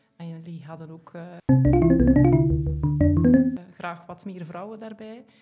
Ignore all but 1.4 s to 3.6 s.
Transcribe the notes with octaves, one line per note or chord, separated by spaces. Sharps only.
C3 C4
C2 D4
F4
E3 E4
C4
C2 B3
C4
C3 D4
F4
D3 E4
D2
D2
D3
F2 D4
E3
B3
C4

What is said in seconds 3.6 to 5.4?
graag wat meer vrouwen daarbij.